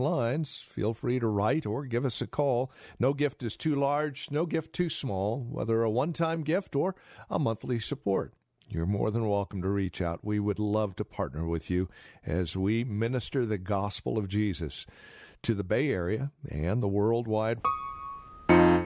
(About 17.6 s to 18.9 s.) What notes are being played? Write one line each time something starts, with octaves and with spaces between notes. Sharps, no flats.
C#6 D#6
F2 F3 D#4 F4 C#7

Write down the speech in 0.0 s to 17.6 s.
lines, feel free to write or give us a call. No gift is too large, no gift too small, whether a one time gift or a monthly support. You're more than welcome to reach out. We would love to partner with you as we minister the gospel of Jesus to the Bay Area and the World Wide